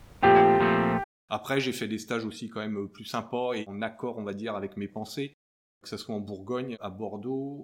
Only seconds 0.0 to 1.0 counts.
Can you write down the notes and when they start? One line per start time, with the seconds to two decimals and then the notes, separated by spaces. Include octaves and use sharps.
0.23 A#2 F3 A3 C4 G4
0.60 A#2 F3 A3 C4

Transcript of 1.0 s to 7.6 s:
Après, j'ai fait des stages aussi quand même plus sympas et en accord, on va dire, avec mes pensées. Que ce soit en Bourgogne, à Bordeaux.